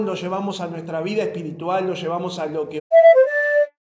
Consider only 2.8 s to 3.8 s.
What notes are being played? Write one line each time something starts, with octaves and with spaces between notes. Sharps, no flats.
E5
E5
C5
D5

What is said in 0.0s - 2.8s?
lo llevamos a nuestra vida espiritual, lo llevamos a lo que